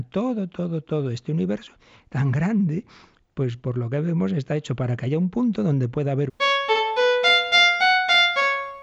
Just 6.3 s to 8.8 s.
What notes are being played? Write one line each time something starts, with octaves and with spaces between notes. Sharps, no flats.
C#5
A4
B4
F5
F5
F#5
F5
C#5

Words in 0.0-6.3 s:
Todo, todo, todo este universo tan grande, pues por lo que vemos está hecho para que haya un punto donde pueda haber